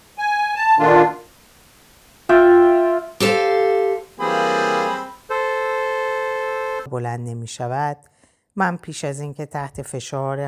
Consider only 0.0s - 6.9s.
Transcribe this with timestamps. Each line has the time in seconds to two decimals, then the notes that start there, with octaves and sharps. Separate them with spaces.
0.18 G#5
0.56 A5
0.79 A#2 D3 D#3 D4 F4
2.29 F4 E5 G5
3.20 G4 A4 C5 F5
4.20 E3 F#3 G3 A#3 C4 G#4 B5
5.30 A4 C5